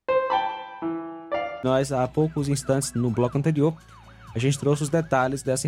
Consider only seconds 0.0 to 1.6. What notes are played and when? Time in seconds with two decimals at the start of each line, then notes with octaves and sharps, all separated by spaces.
0.08 C5
0.30 G5 A5 B5
0.82 E3
1.32 D5 F5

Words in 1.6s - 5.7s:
nós, há poucos instantes no bloco anterior, a gente trouxe os detalhes dessa